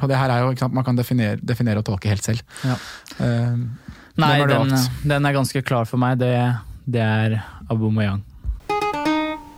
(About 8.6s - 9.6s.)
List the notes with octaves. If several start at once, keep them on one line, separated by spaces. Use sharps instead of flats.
G#4
G#4
D4
D#4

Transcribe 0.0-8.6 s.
Og det her er jo, sant, Man kan definere, definere og tolke helt selv. Ja. Uh, Nei, den, den er ganske klar for meg. Det, det er Aubameyang.